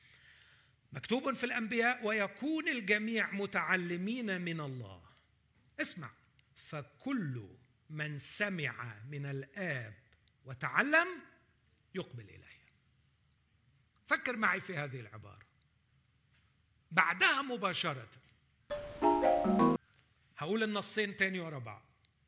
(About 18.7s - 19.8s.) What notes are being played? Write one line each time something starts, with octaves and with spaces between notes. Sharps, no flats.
D5
D4 F4 G#4 E5 G#5 A#5
C5 C#5 D#5 F5 G5
G3 A3 F#4
E3 B3 E4 A#4 B5 C#6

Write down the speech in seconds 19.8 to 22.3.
هقول النصين تاني ورا بعض.